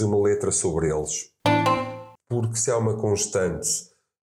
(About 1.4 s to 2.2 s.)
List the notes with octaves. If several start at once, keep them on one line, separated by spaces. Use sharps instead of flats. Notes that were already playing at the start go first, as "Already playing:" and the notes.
A2 E3 B3 D4 E4
C4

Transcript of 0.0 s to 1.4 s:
uma letra sobre eles.